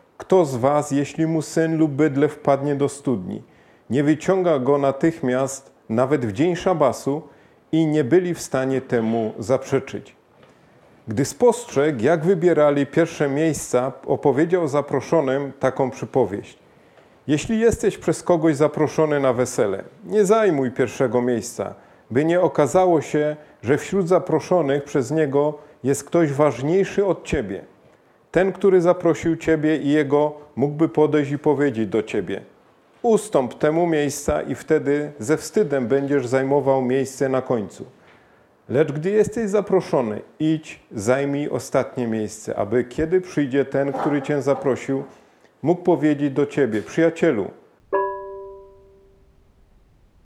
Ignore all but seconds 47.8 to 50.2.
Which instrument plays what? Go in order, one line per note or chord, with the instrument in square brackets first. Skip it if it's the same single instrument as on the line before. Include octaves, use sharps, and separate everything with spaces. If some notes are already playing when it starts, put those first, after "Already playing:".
[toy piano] G4 D5 B5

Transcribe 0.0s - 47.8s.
Kto z was, jeśli mu syn lub bydle wpadnie do studni, nie wyciąga go natychmiast, nawet w dzień szabasu, i nie byli w stanie temu zaprzeczyć. Gdy spostrzegł, jak wybierali pierwsze miejsca, opowiedział zaproszonym taką przypowieść. Jeśli jesteś przez kogoś zaproszony na wesele, nie zajmuj pierwszego miejsca, by nie okazało się, że wśród zaproszonych przez niego jest ktoś ważniejszy od ciebie. Ten, który zaprosił ciebie i jego mógłby podejść i powiedzieć do ciebie: Ustąp temu miejsca, i wtedy ze wstydem będziesz zajmował miejsce na końcu. Lecz gdy jesteś zaproszony, idź, zajmij ostatnie miejsce, aby kiedy przyjdzie ten, który cię zaprosił, mógł powiedzieć do ciebie: Przyjacielu,